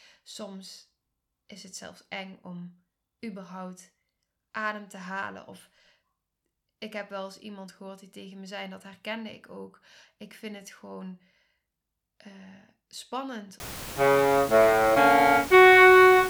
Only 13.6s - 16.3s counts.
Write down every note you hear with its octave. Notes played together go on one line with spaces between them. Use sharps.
C#3
A2
D3 A#3 C#4
F#4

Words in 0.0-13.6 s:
Soms is het zelfs eng om überhaupt adem te halen of ik heb wel eens iemand gehoord die tegen me zei, en dat herkende ik ook. Ik vind het gewoon uh, spannend